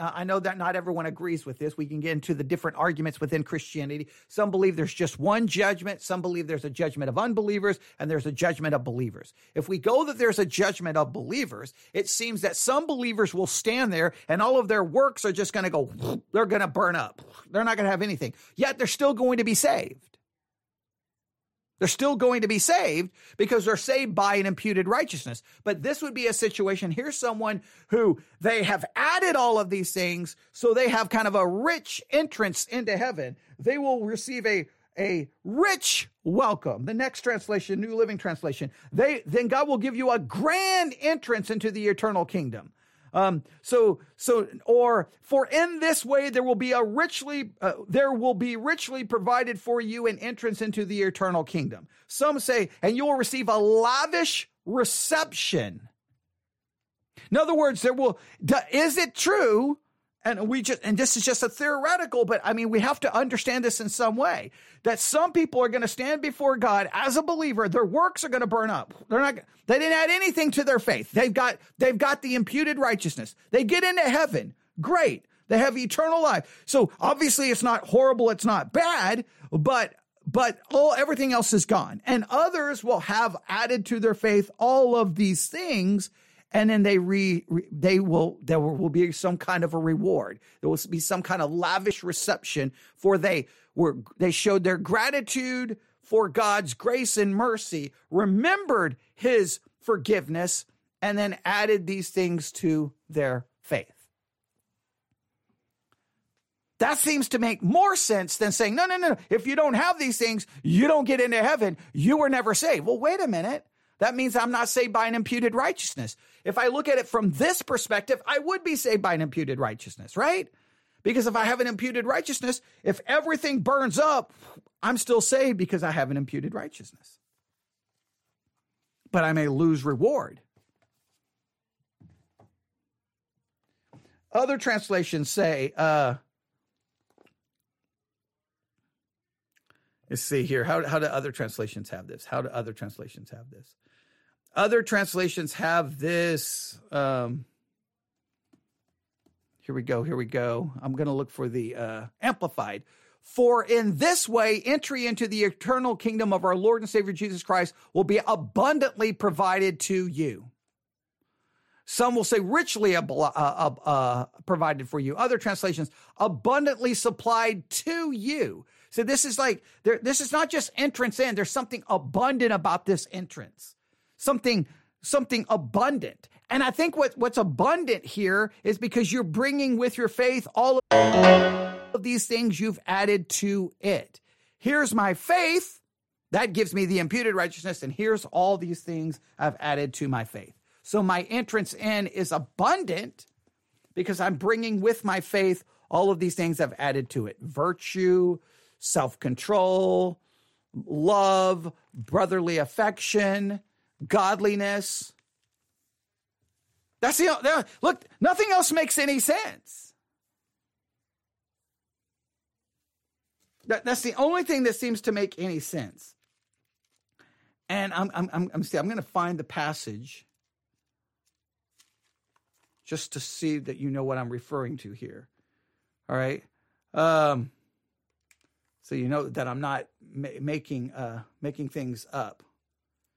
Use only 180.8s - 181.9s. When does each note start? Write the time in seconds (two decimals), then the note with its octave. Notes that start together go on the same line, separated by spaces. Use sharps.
180.91 A2 C#3
181.13 F#2
181.23 G#3 C#4 F#4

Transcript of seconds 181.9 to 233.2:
of these things you've added to it. Here's my faith. That gives me the imputed righteousness. And here's all these things I've added to my faith. So my entrance in is abundant because I'm bringing with my faith all of these things I've added to it. Virtue, self-control, love, brotherly affection, godliness, that's the look. Nothing else makes any sense. That, that's the only thing that seems to make any sense. And I'm I'm I'm I'm, I'm going to find the passage just to see that you know what I'm referring to here. All right. Um, so you know that I'm not ma- making uh, making things up.